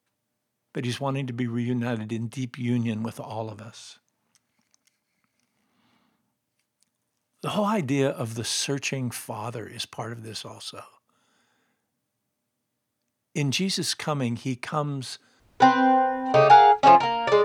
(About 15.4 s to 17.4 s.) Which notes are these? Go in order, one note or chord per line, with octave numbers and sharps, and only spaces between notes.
C4 B4
C#3 A3 D#4 G4
G#4 A#4 F5 F#5
F3 G3 A3 C#4
A#3 A#4
G#3 D5